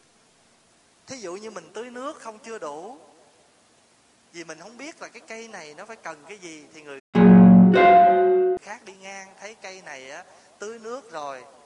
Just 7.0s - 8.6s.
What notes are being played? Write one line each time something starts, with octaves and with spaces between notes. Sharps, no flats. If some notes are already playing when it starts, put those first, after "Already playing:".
A#2 F#3 G#4
F#4 C5 F5